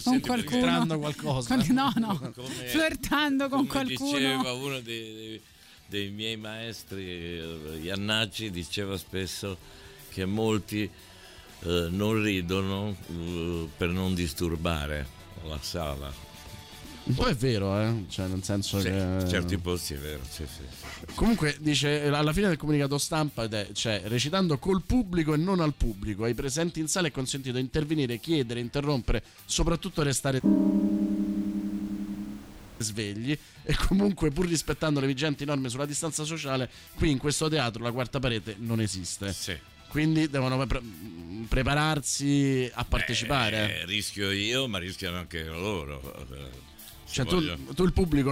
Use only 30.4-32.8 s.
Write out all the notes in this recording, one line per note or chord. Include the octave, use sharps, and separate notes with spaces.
G3 G#3 C#4 D#4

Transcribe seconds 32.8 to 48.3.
svegli e comunque pur rispettando le vigenti norme sulla distanza sociale, qui in questo teatro la quarta parete non esiste. Quindi devono pre- prepararsi a partecipare. Eh, rischio io, ma rischiano anche loro. Cioè, tu, tu il pubblico